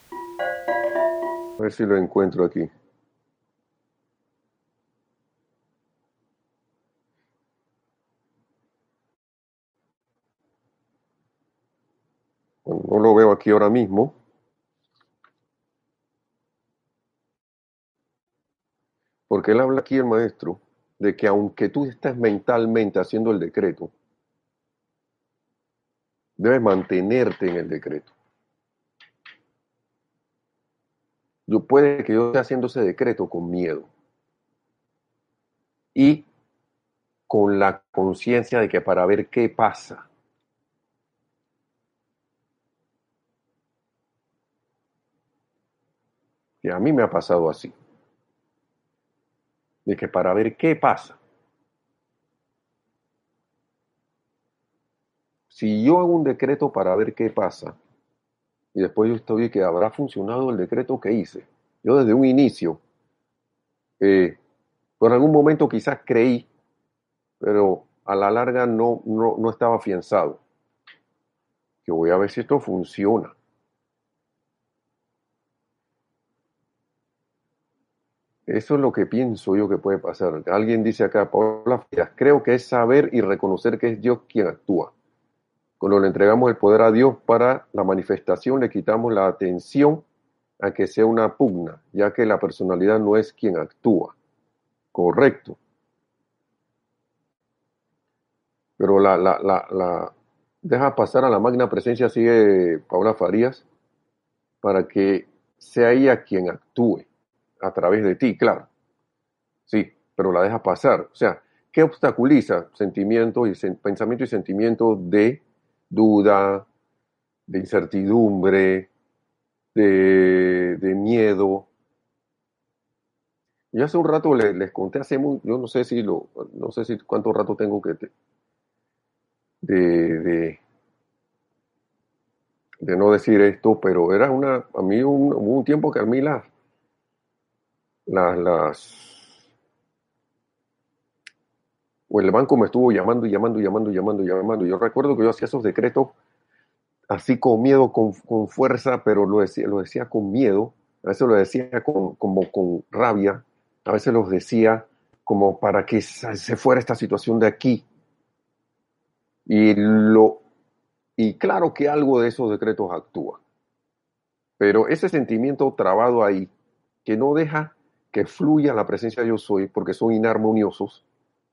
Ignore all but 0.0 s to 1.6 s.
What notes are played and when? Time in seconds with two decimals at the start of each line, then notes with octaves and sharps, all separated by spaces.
0.12 F4
0.39 C5 D5 F5
0.68 F4 D5 F5
0.83 D5
0.95 F4 E5
1.23 F4